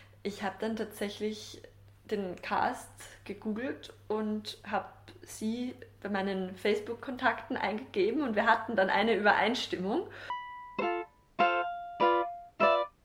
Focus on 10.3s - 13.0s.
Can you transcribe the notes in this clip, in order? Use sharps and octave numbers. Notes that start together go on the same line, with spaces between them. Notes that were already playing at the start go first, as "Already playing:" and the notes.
Already playing: B5
C5
F4 A4
F4 A4 C5 F5
F4 B4 D5
F4 B4 D5 E5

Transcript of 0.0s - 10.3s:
ich habe dann tatsächlich den Cast gegoogelt und habe sie bei meinen Facebook-Kontakten eingegeben und wir hatten dann eine Übereinstimmung